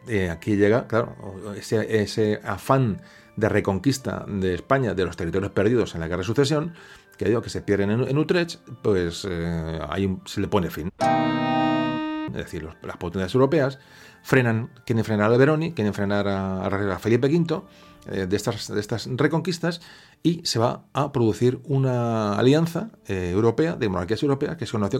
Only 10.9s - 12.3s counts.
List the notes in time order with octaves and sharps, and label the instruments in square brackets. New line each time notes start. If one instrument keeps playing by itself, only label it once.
[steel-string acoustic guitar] D#2 B2 [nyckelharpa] D#4 [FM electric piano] E5 G5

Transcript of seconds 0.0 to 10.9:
Eh, aquí llega, claro, ese, afán de reconquista de España de los territorios perdidos en la guerra de sucesión, que digo que se pierden en, Utrecht, pues eh, ahí se le pone fin.